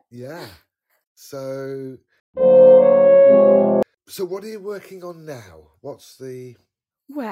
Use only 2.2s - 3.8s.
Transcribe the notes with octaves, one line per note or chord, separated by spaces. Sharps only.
D2 D3 F#3 A#3 C5
C#5
C3 F3 G#3